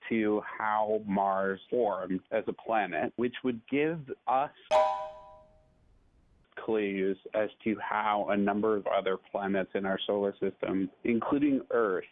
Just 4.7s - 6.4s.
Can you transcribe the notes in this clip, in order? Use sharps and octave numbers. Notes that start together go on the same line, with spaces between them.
D#5 G5 A5 B5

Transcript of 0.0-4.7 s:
to how Mars formed as a planet, which would give us